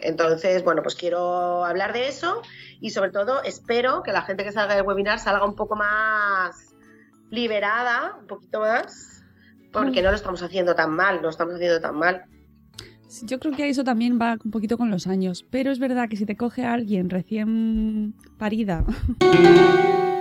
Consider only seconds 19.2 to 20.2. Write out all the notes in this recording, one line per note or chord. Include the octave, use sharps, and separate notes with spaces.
F#4
F3
G4
F#4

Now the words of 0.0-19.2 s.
Entonces, bueno, pues quiero hablar de eso y sobre todo espero que la gente que salga del webinar salga un poco más liberada, un poquito más, porque no lo estamos haciendo tan mal, no lo estamos haciendo tan mal. Yo creo que eso también va un poquito con los años, pero es verdad que si te coge alguien recién parida